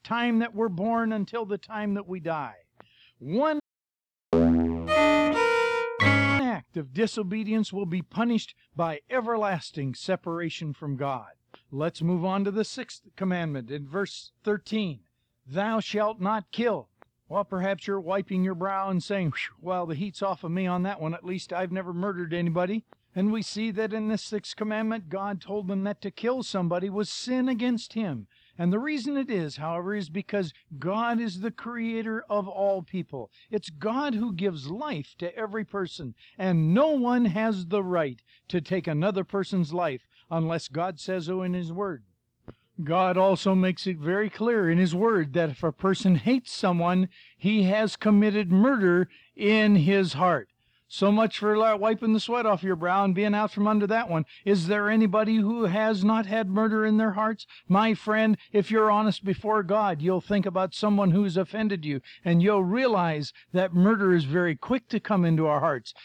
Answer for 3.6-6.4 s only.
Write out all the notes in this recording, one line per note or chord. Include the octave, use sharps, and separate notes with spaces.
E2
D4 D#5
A#4 B4
G#2 C#4 C#6 B6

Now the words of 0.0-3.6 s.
time that we're born until the time that we die. One